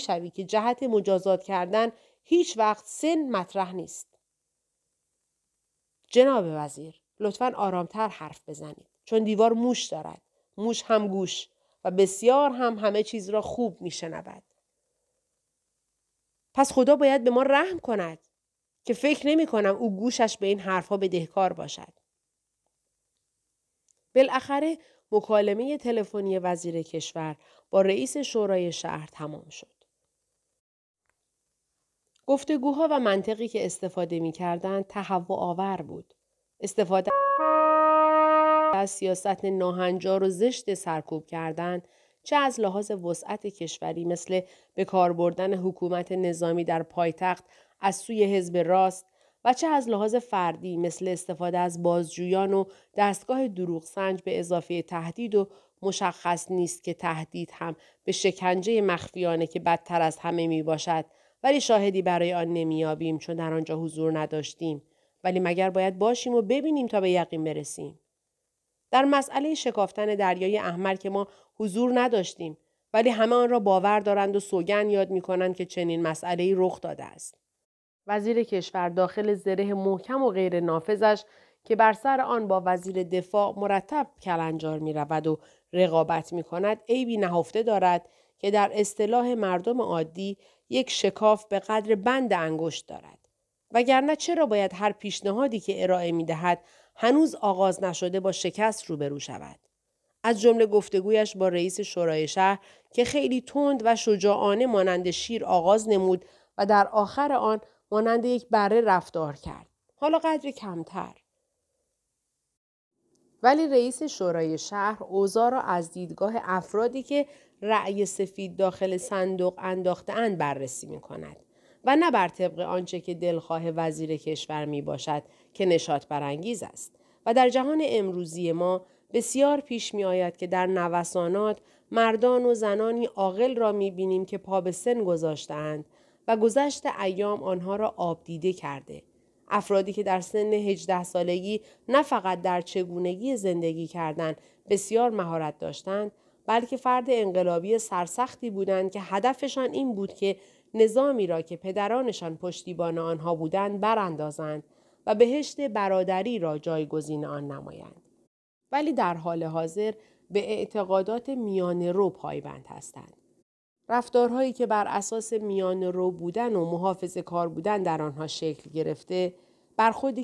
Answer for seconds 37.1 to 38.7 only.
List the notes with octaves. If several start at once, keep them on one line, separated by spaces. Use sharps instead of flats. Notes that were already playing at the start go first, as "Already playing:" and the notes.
Already playing: C#5
D#4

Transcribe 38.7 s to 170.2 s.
از سیاست ناهنجار و زشت سرکوب کردن چه از لحاظ وسعت کشوری مثل به کار بردن حکومت نظامی در پایتخت از سوی حزب راست و چه از لحاظ فردی مثل استفاده از بازجویان و دستگاه دروغ سنج به اضافه تهدید و مشخص نیست که تهدید هم به شکنجه مخفیانه که بدتر از همه می باشد ولی شاهدی برای آن نمیابیم چون در آنجا حضور نداشتیم ولی مگر باید باشیم و ببینیم تا به یقین برسیم در مسئله شکافتن دریای احمر که ما حضور نداشتیم ولی همه آن را باور دارند و سوگن یاد می کنند که چنین مسئله رخ داده است. وزیر کشور داخل زره محکم و غیر نافذش که بر سر آن با وزیر دفاع مرتب کلنجار می رود و رقابت می کند عیبی نهفته دارد که در اصطلاح مردم عادی یک شکاف به قدر بند انگشت دارد. وگرنه چرا باید هر پیشنهادی که ارائه می دهد هنوز آغاز نشده با شکست روبرو شود. از جمله گفتگویش با رئیس شورای شهر که خیلی تند و شجاعانه مانند شیر آغاز نمود و در آخر آن مانند یک بره رفتار کرد. حالا قدر کمتر. ولی رئیس شورای شهر اوضاع را از دیدگاه افرادی که رأی سفید داخل صندوق انداختهاند بررسی می کند. و نه بر طبق آنچه که دلخواه وزیر کشور می باشد که نشاط برانگیز است و در جهان امروزی ما بسیار پیش می آید که در نوسانات مردان و زنانی عاقل را می بینیم که پا به سن گذاشتهاند و گذشت ایام آنها را آب دیده کرده. افرادی که در سن 18 سالگی نه فقط در چگونگی زندگی کردن بسیار مهارت داشتند بلکه فرد انقلابی سرسختی بودند که هدفشان این بود که نظامی را که پدرانشان پشتیبان آنها بودند براندازند و بهشت برادری را جایگزین آن نمایند. ولی در حال حاضر به اعتقادات میان رو پایبند هستند. رفتارهایی که بر اساس میان رو بودن و محافظ کار بودن در آنها شکل گرفته، برخودی